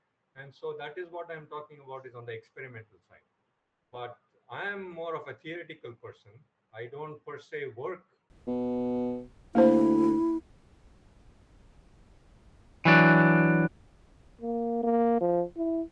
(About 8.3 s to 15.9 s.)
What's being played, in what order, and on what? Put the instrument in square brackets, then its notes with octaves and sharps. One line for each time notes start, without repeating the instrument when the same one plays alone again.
[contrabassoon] B2
[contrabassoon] D2 [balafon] A#3 C5 [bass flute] E4
[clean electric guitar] E3 F#3 D4
[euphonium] A#3
A#3
F3
E4